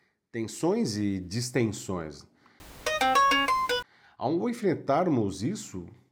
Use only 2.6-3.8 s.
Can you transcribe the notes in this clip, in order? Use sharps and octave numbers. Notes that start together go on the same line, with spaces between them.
D#5
C4
C#5
C#4
C6
B4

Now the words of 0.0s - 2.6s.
tensões e distensões.